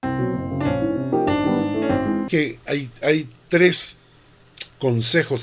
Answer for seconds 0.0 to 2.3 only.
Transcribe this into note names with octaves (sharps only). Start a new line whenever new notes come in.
C2 C4
B2 F#3
F#1
F#2 C#3
D4
A#1 C#4
G#2 E3
C3
F3 A#3 D#4 G4
G#1 D4
G#2 D#3 G3 B3
G#2
E3 A3
C#4
G#1 C4
E3 G#3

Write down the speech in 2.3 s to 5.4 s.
que, hay, hay tres consejos